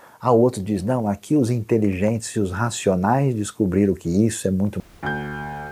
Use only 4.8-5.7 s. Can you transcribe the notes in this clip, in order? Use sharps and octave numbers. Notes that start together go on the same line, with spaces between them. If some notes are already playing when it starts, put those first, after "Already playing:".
D2 G6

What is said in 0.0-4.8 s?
A outro diz: não, aqui os inteligentes e os racionais descobriram que isso é muito